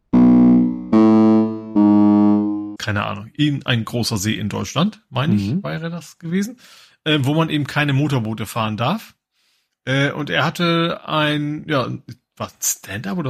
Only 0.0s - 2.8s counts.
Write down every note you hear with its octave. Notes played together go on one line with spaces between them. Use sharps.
B1
A2
G#2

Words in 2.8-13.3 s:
Keine Ahnung. In, ein großer See in Deutschland, meine mhm. ich, wäre das gewesen. Äh, wo man eben keine Motorboote fahren darf. Äh, und er hatte ein, ja, was ein Stand-up oder